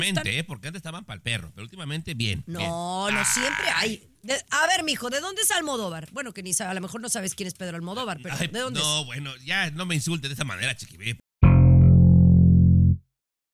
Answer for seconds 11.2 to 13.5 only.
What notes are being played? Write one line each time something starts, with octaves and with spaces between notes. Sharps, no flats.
F1 F3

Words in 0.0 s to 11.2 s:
Últimamente, ¿eh? Porque antes estaban para el perro, pero últimamente bien. bien. No, no siempre hay. De- a ver, mijo, ¿de dónde es Almodóvar? Bueno, que ni sabe, a lo mejor no sabes quién es Pedro Almodóvar, pero Ay, ¿de dónde es? no, bueno, ya no me insultes de esa manera, Chiqui Baby.